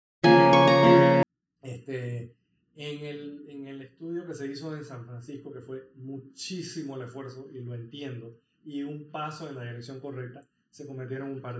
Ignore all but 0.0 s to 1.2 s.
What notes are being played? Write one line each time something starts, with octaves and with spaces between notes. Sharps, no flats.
C#3 F3 A#3 G#5
C#6
A#5
C#3 F3 A#3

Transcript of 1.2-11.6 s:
Este, en el, en el estudio que se hizo en San Francisco, que fue muchísimo el esfuerzo, y lo entiendo, y un paso en la dirección correcta, se cometieron un par